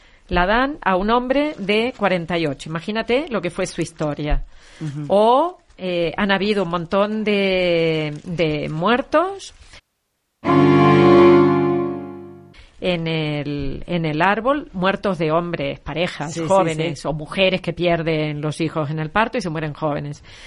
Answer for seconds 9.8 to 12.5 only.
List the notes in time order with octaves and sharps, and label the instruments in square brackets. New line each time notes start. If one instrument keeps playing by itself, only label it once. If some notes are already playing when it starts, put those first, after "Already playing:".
[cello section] G2 D3 C#4 D4 F4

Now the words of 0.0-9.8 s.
la dan a un hombre de 48. Imagínate lo que fue su historia. O eh, han habido un montón de, de muertos